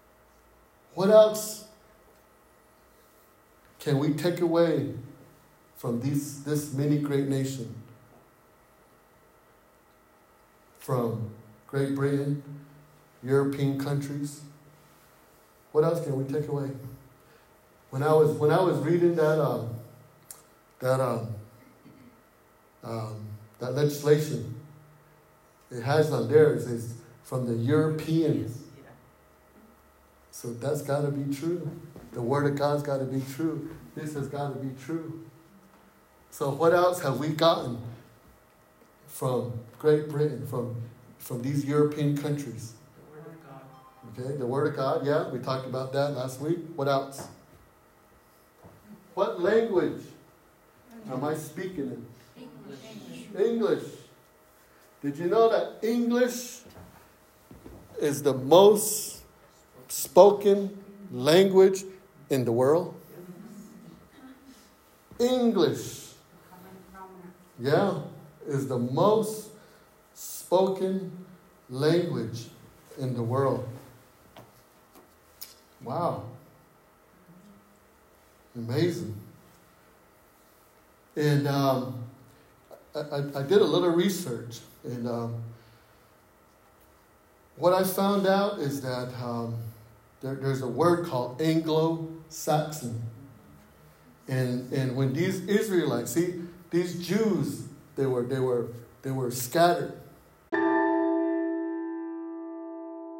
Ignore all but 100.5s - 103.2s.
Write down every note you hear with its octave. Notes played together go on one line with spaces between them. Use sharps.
E4 G4 E5 A5 A6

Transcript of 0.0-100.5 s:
what else can we take away from these, this many great nation? From Great Britain, European countries. What else can we take away? When I was when I was reading that um, that um, um, that legislation, it has on there. It says from the Europeans. So that's got to be true. The Word of God's got to be true. This has got to be true. So what else have we gotten from Great Britain, from, from these European countries. The Word of God. Okay, the Word of God, yeah, we talked about that last week. What else? What language am I speaking in? English. English. Did you know that English is the most spoken language in the world? English, yeah, is the most spoken language in the world. Wow. Amazing. And um, I, I, did a little research, and um, what I found out is that um, there, there's a word called Anglo Saxon. And, and when these Israelites, see, these Jews, they were, they were, they were scattered.